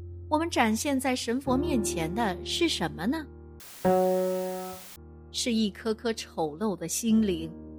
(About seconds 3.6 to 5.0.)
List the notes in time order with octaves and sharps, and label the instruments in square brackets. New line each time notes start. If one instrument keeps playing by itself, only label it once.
[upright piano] F#3